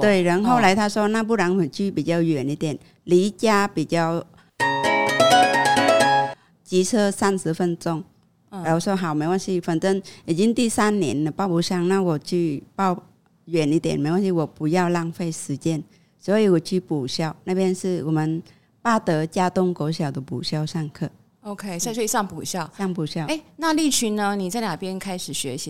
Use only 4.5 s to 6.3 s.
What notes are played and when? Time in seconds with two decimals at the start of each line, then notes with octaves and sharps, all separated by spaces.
4.60 C#3 A#5
4.84 G#3 C#4 E4
5.07 C#3 D#5
5.20 E5
5.30 G#3 C#4 E4 F#5
5.43 G#5
5.53 C#3 A#5
5.65 G#5
5.76 G#3 C#4 E4 F#5
5.88 E5
6.00 C#3 G#5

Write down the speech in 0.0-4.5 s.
对，然后后来他说：“那不然我去比较远一点，离家比较，